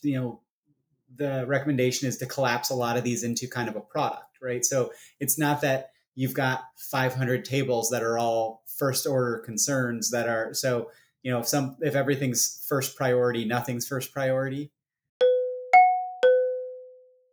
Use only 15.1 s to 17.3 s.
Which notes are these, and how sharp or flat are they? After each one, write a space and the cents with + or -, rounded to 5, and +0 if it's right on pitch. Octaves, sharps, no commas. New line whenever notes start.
B4 +30
F#5 -10
B4 +45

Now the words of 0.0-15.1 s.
You know, the recommendation is to collapse a lot of these into kind of a product, right? So it's not that you've got 500 tables that are all first order concerns that are so you know if some if everything's first priority, nothing's first priority.